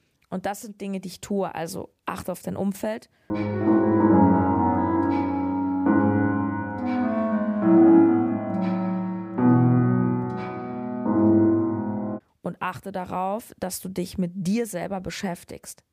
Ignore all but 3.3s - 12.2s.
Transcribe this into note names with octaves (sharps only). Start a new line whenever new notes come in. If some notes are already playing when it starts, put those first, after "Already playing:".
Already playing: G#2
F#4
A2
G#2
E4
G#2
F#2 C#4
C#4
B3
E4
C#4
G#2
B3
A3
G#3
A2 F#3
B3
C#4
B3
G#3
F#3
B2 E3
F#3
G#3
G#2
A2